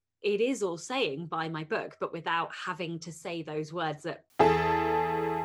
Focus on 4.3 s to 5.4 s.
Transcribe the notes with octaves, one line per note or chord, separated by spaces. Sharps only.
E2 G#4 A4 A5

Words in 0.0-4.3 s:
it is all saying buy my book, but without having to say those words that